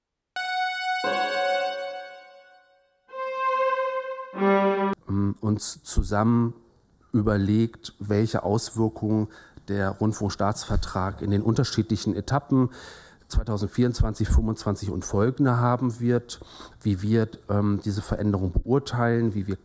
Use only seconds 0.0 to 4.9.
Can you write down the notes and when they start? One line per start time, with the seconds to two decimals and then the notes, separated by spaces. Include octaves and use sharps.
0.36 F#5
1.04 C5 C#5
3.13 C5
4.36 G3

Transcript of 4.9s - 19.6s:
uns zusammen überlegt, welche Auswirkungen der Rundfunkstaatsvertrag in den unterschiedlichen Etappen 2024, 2025 und folgende haben wird, wie wir ähm, diese Veränderung beurteilen, wie wir